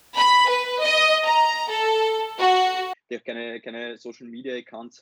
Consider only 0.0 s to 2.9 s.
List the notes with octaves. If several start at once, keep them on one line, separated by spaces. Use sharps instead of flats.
B5
B4
D#5
A#5
A4
F#4